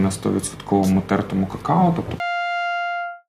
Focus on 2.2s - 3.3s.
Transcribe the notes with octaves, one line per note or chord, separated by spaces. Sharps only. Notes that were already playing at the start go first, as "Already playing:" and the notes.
Already playing: F5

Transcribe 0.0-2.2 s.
на 100% тертому какао, тобто